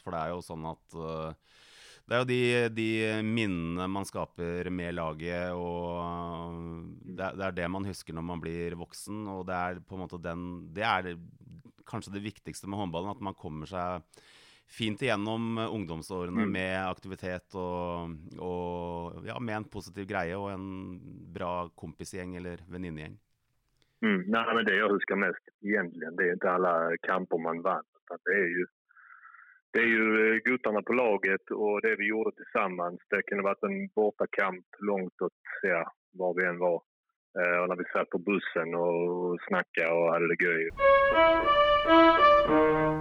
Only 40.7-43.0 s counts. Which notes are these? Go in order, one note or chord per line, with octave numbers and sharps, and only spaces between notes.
C#5
E4
D5
E4
D5
D#3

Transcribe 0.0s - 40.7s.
For det er jo sånn at uh, det er jo de, de, minnene man skaper med laget, og det, det, er det man husker når man blir voksen. Og det er på en måte den Det er kanskje det viktigste med håndballen, at man kommer seg fint igjennom ungdomsårene mm. med aktivitet og, og, ja, med en positiv greie og en bra kompisgjeng eller venninnegjeng. Mm, Nei, men det jeg husker mest egentlig, det er ikke alle kamper man vann. Utan det er ju det är ju gutarna på laget och det vi gjorde tillsammans. Det kunde varit en bortakamp långt åt, ja, var vi än var. Eh, och när vi satt på bussen och snackade och hade det göj.